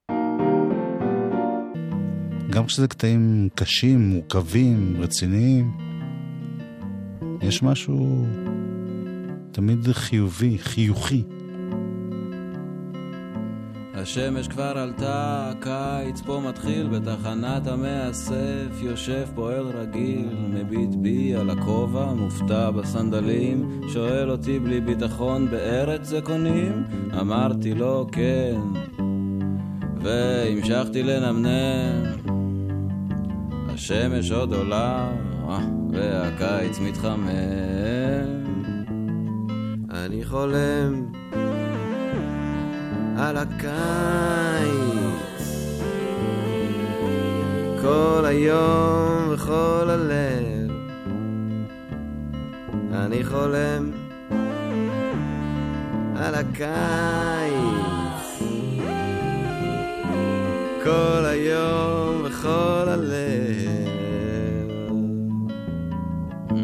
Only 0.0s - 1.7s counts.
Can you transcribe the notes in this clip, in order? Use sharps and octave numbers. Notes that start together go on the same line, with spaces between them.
B2 F#3 A#3 D#4
C3 D#3 G3 A#3 D#4
F3 A3 C4
A#2 G3 B3
F#3 A#3 D4 F4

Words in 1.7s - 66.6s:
גם כשזה קטעים קשים, מורכבים, רציניים, יש משהו תמיד חיובי, חיוכי. השמש כבר עלתה, הקיץ פה מתחיל בתחנת המאסף, יושב פועל רגיל, מביט בי על הכובע, מופתע בסנדלים, שואל אותי בלי ביטחון בארץ זה קונים? אמרתי לו כן, והמשכתי לנמנם. השמש עוד עולה, והקיץ מתחמם. אני חולם על הקיץ כל היום וכל הלב אני חולם על הקיץ כל היום וכל הלב.